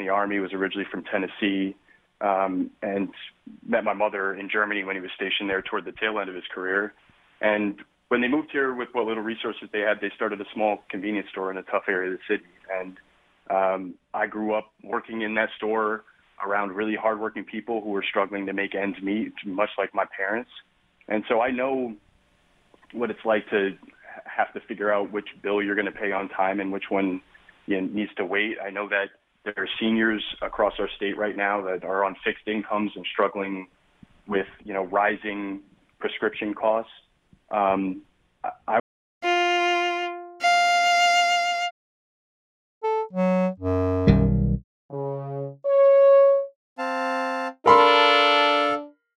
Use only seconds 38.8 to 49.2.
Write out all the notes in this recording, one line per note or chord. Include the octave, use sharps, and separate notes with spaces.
F4
F5
A4
F#3
F#2
B1 D#3 G3
C#3
C#5
C4 F5 A5
D4 A4 A#4 F5 B5 C6